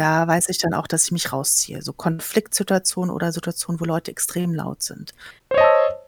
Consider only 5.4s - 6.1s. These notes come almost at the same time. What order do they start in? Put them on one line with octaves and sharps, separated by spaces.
C5 C#5 D#5 A5 E6